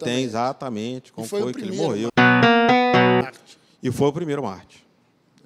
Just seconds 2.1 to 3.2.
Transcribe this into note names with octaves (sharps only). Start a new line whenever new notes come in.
B2 F#3 B3
A#3
B3
B2 F#3